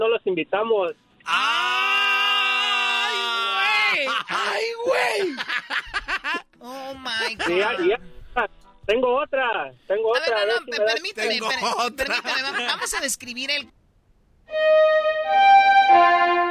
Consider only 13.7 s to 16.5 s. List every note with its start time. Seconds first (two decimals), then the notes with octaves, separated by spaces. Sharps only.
14.53 D#5
15.29 G5
15.91 F4